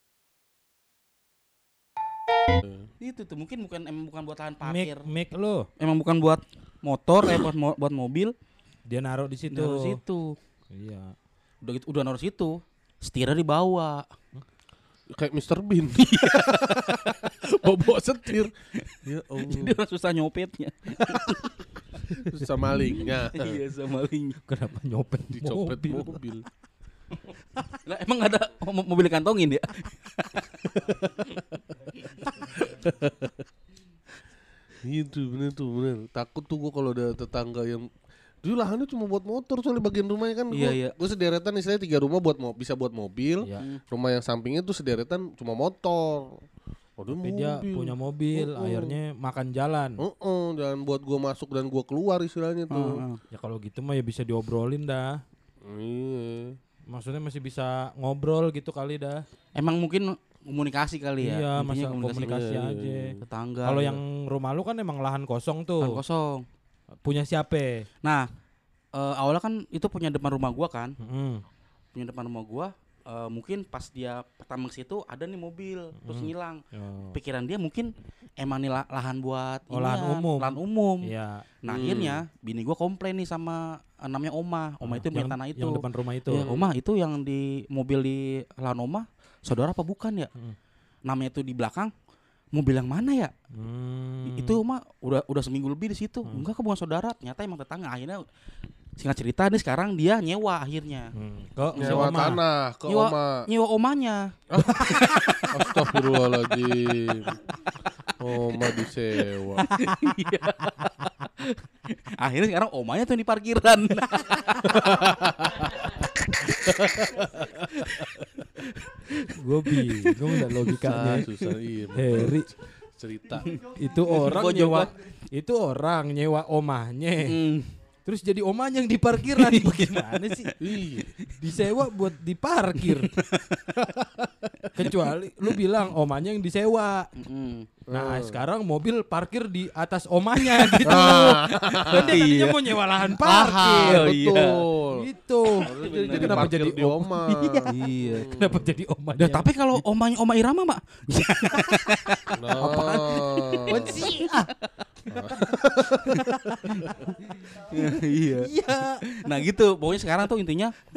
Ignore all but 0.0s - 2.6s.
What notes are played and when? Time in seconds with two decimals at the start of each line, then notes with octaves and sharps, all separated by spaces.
1.97 A5
2.28 A#4 F5 A5
2.48 F2 B4 C7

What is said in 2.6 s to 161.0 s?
Itu tuh mungkin bukan emang bukan buat lahan parkir. mic lu. Emang bukan buat motor, eh buat mo- buat mobil. Dia naruh di situ. Naruh situ. Iya. Udah gitu udah naruh situ. Setirnya dibawa. Kayak Mr. Bean. Bobo setir. Ya Jadi Allah. orang susah nyopetnya. Susah malingnya. iya sama link. Kenapa nyopet Dicopet mobil? mobil. Lah emang ada mo- mobil kantongin ya? Gitu bener tuh bener. Takut tuh gua kalau ada tetangga yang Dulu lahannya cuma buat motor soalnya bagian rumahnya kan Iya, gua, iya. gua sederetan istilahnya tiga rumah buat mo bisa buat mobil Iya. rumah yang sampingnya tuh sederetan cuma motor oh, dia Tapi dia mobil. punya mobil, Oh, oh. akhirnya makan jalan. Heeh, dan buat gua masuk dan gua keluar istilahnya tuh Heeh. Ya kalau gitu mah ya bisa diobrolin dah. iya Maksudnya masih bisa ngobrol gitu kali dah. Emang mungkin komunikasi kali ya. Iya, Intinya masa komunikasi Iya, iya, aja. tetangga. Kalau gitu. yang rumah lu kan emang lahan kosong tuh. Lahan kosong. Punya siapa? Nah, eh, awalnya kan itu punya depan rumah gua kan. Mm. Punya depan rumah gua eh, mungkin pas dia pertama ke situ ada nih mobil terus ngilang. Oh. Pikiran dia mungkin emang nih la- lahan buat Oh, lahan umum. Lahan umum. Iya. Nah, akhirnya bini gua komplain nih sama eh, namanya Oma. Oma itu yang, tanah itu. yang depan rumah itu. Iya, Oma itu yang di mobil di lahan Oma, saudara apa bukan ya? Hmm. Namanya itu di belakang. Mobil yang mana ya? Hmm. Itu Oma udah udah seminggu lebih di situ. Enggak ke bukan saudara, ternyata emang tetangga. Akhirnya singkat cerita nih sekarang dia nyewa akhirnya. Hmm. Ke nyewa Oma. tanah ke nyewa, oma nyewa omanya. Astagfirullahaladzim Oma disewa Akhirnya sekarang omanya tuh di parkiran. Gue bingung dah logikanya. Ah, susah iya Heri cerita itu orang Gua nyewa itu orang nyewa omahnya. Hmm. Terus jadi omahnya yang di parkiran. Bagaimana sih? iya Disewa buat diparkir. Kecuali lu bilang omahnya yang disewa. Nah, sekarang mobil parkir di atas omahnya gitu. Ah. Kan dia tadinya mau nyewa lahan parkir. Oh, iya. betul Gitu. jadi, kenapa jadi di om? oma Iya. Kenapa jadi omahnya? Nah, tapi kalau omanya Oma Irama, Mak. nah, Apaan sih? Ah, Iya. Iya. Nah, gitu. Pokoknya sekarang tuh intinya